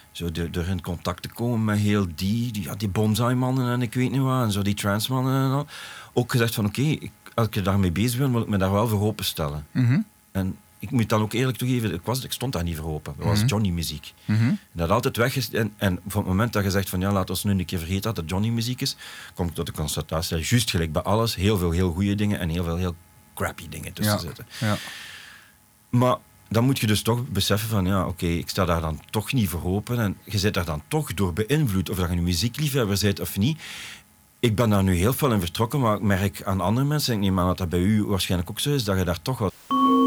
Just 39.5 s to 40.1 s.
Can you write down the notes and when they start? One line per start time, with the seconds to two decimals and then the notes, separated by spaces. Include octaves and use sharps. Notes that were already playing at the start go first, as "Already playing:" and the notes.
39.70 C4 C#6
39.86 A#4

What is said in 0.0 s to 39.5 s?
zo de- er in contact te komen met heel die, die, ja, die bonsai-mannen en ik weet niet wat, en zo die transmannen en al. Ook gezegd van oké, ik- als ik daarmee bezig ben, wil ik me daar wel voor openstellen. Mhm. En ik moet dan ook eerlijk toegeven, ik, was, ik stond daar niet voor open. Dat was Mhm. Johnny-muziek. Mhm. Dat altijd weg is. En, en van het moment dat je zegt van ja, laat ons nu een keer vergeten dat het Johnny-muziek is, kom ik tot de constatatie dat juist gelijk bij alles heel veel heel goede dingen en heel veel heel crappy dingen tussen Ja. zitten. Ja. Maar dan moet je dus toch beseffen van ja, oké, ik sta daar dan toch niet voor open en je zit daar dan toch door beïnvloed, of dat je nu muziekliefhebber bent of niet. Ik ben daar nu heel veel in vertrokken, maar ik merk aan andere mensen, ik neem aan dat dat bij u waarschijnlijk ook zo is, dat je daar toch wel